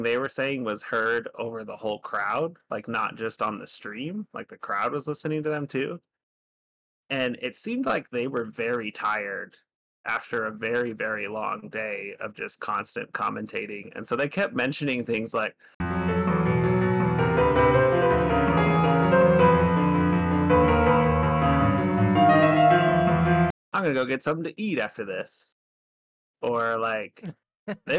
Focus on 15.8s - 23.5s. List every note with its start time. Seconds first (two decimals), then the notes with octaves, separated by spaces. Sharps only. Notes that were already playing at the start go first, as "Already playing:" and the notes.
Already playing: F2
15.90 F#3
16.08 F#3 A4
16.27 E2
16.45 B2
16.64 F#3
16.81 B2
17.00 E2
17.18 C3 A#4
17.37 D2 B4
17.55 C3 B4
17.73 C3 C5
17.92 F3
18.02 B4
18.10 D2
18.30 C#3 A#4
18.47 E2
18.57 G#4
18.66 E2
18.84 C#3 A#4
19.03 F#3
19.12 C5
19.21 E2
19.39 F2 B4
19.58 F2
19.77 D3
19.94 F2
20.12 F2
20.31 D3
20.50 D#2 B4
20.68 D#2 A#4
20.86 D#2 B4
21.05 D#2
21.23 D#2
21.41 C#3
21.60 G2
21.78 F#3
21.97 G2
22.15 D#3 F5
22.29 D#3 D#5
22.43 E5
22.52 D#3 F5
22.70 F3 E5
22.88 E2
23.07 E2
23.25 F3